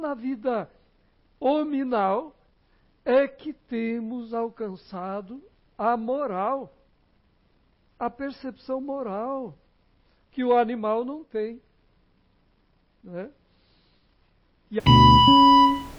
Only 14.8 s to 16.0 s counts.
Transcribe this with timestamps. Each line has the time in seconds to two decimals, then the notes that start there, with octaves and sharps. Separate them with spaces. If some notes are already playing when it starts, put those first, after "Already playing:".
14.87 D2 B2 B5
15.28 C#4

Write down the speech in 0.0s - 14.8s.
na vida hominal é que temos alcançado a moral, a percepção moral que o animal não tem. Né? E